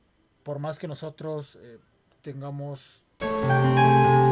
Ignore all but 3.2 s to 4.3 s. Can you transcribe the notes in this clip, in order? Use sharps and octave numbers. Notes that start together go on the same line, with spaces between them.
A3 C#5
C3
G5
C4
G#5
A3
C3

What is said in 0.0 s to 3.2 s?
Por más que nosotros eh, tengamos